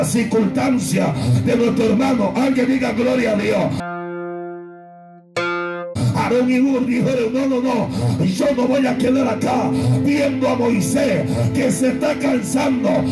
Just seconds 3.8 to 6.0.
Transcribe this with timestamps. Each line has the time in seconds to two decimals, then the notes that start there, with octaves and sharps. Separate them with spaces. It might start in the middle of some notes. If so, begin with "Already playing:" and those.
Already playing: F3
5.37 F3